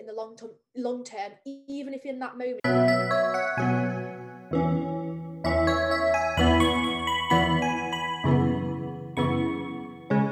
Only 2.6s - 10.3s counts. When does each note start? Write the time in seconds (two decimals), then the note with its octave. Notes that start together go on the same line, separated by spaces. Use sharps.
2.64 B2 F#3 B3 E5
2.88 E5
3.11 C#5
3.34 F#5
3.57 B2 F#3 B3 G#5
4.51 E2 E3 C#4
5.44 E2 E3 C#4 E5
5.67 C#5
5.91 E5
6.14 G#5
6.37 E2 E3 B3 B5
6.60 C#6
6.84 C#6
7.07 B5
7.30 E2 E3 B3 B5
7.62 G#5
7.93 B5
8.24 F#2 C#3 E3 B3
9.17 F#2 C#3 E3 B3 C#6
10.10 C#3 G#3 C#4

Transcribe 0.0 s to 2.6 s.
it in the long term long term even if in that moment